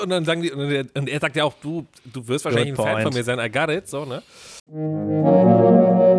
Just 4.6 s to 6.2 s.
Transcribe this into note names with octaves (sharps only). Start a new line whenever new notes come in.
D#3
G#2
D#3
F#3 A#3 C#4
A#2
A#3
F#3 A#3
G#3
F#3
F#3 A#3